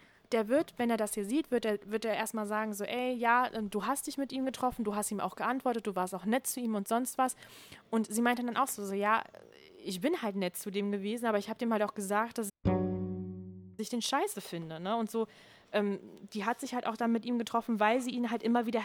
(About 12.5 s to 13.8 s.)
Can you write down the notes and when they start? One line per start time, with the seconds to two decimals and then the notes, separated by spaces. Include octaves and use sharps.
12.65 G2 F#3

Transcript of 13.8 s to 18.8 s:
ich den scheiße finde, ne? Und so, ähm, die hat sich halt auch dann mit ihm getroffen, weil sie ihn halt immer wieder